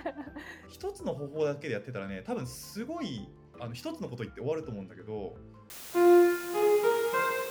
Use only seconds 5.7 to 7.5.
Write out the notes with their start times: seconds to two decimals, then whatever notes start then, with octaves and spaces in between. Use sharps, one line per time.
5.95 F4
6.54 G#4
6.84 A#4
7.13 C5